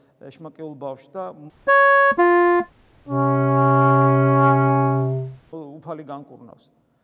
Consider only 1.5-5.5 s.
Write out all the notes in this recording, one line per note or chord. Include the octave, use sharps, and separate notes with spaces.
C#5
F4
C3 C#4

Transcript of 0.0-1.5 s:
ეშმაკეულ ბავშვს და